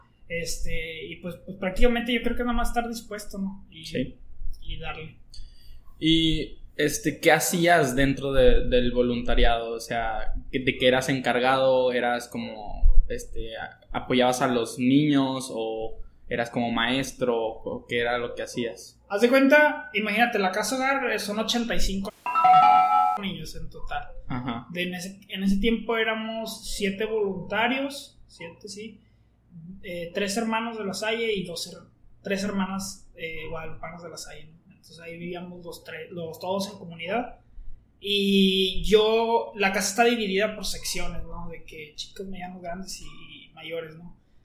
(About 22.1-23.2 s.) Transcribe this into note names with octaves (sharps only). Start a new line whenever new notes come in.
B5
E6
F#5
E6
G#5